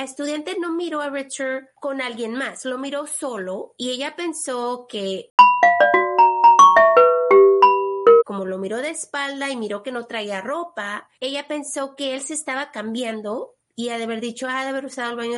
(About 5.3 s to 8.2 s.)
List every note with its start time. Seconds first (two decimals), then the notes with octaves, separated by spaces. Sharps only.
5.39 B5
5.63 F5
5.80 D5
5.94 F#4
6.18 A#5
6.44 A#5
6.59 C#6
6.76 E5
6.97 B4
7.31 G4
7.62 B5
8.07 A#4